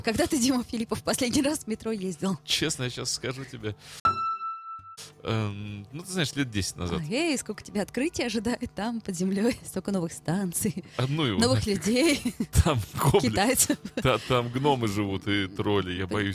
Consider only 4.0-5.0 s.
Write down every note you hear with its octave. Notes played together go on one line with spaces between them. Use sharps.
E6